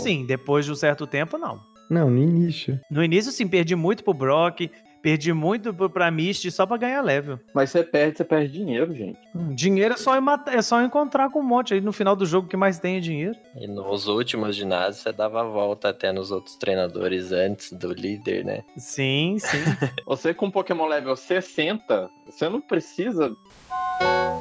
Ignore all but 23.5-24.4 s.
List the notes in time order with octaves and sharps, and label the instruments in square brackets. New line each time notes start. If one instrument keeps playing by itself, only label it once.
[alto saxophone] F#5 [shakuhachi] C6
[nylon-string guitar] E2 A5 [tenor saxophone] F#4 [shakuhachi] C#5